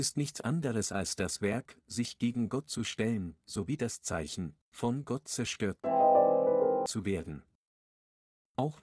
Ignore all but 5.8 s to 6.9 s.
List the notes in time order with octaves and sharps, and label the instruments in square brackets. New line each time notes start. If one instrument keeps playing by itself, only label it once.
[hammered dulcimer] C3 E3 G#3 C4 [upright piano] E5
[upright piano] D#5
D5
B4
A#4